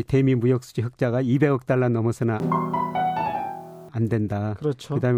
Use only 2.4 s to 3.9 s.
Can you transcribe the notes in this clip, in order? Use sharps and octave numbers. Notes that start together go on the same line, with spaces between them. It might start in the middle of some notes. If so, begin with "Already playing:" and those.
Already playing: E2 B2 G3 C4
C6
B5
F#5
A5
G#5
G5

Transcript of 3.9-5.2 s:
안 된다. 그렇죠. 그다음에